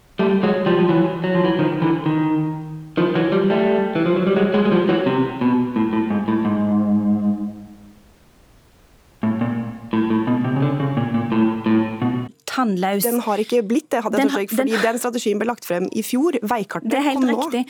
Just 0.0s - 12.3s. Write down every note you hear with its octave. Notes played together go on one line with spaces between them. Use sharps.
G3 A3
F#3 G#3
F3 G3
F3
E3 F#3
F#3
F3
E3 F#3
D#3 F3
D3 E3
D#3
D#3 F3
E3 F#3
F3 G3
G3 A3
E3
F3
F#3
G3
F#3 G#3
F#3 G#3
G#3
F3 G3
E3 F#3
C3
B2
A2
A2
G#2
A2
G#2
A2
A#2
A2
A2
B2
C3
C#3
D3
C#3
A#2
A#2
A2
A2
B2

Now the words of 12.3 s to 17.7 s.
tannløs? Den har ikke blitt det, hadde jeg trodd, fordi den, den, strategien ble lagt frem i fjor. Veikartet det er helt riktig.